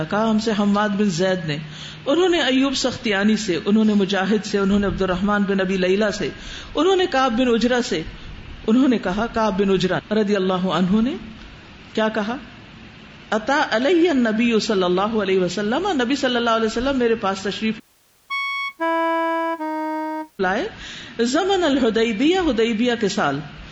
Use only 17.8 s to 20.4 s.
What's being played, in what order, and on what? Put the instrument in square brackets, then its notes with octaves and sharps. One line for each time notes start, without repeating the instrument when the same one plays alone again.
[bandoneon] C#6
E4
D#4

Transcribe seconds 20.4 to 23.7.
لائے زمن الحدیبیہ، حدیبیہ کے سال۔